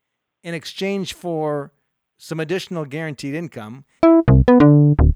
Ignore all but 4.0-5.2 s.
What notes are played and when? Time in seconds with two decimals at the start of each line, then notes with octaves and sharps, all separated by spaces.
4.03 E4
4.28 C2
4.48 B3
4.60 D3
4.99 D1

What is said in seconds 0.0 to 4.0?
in exchange for some additional guaranteed income?